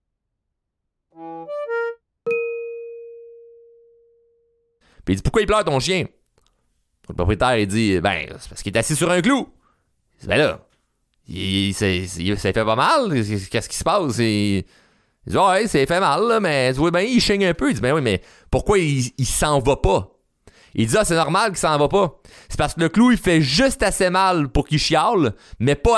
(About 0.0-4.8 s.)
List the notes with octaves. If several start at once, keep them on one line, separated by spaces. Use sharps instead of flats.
E3
D5
A#4
A#4 D#7